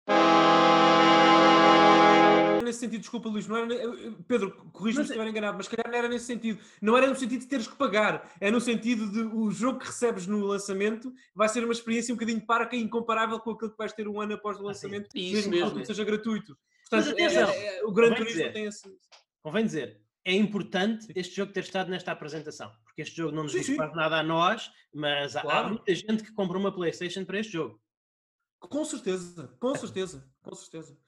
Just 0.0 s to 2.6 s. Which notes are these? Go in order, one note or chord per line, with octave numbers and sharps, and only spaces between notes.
E3 G#3 C4